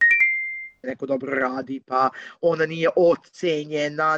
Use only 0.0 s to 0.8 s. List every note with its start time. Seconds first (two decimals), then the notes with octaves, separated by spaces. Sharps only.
0.01 A#6
0.11 D7
0.20 C7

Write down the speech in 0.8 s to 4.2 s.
neko dobro radi pa ona nije ocenjena